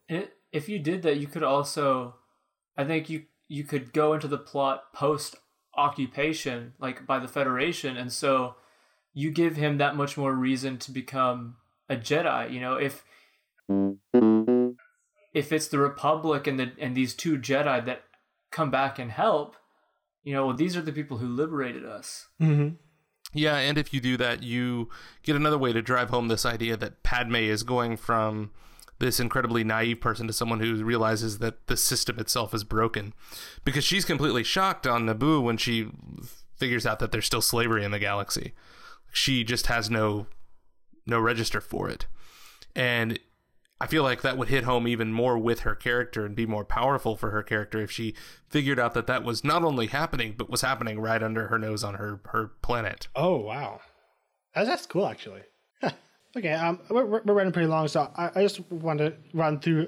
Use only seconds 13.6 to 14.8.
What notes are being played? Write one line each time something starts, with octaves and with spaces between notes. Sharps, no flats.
G2
B2
A2
B2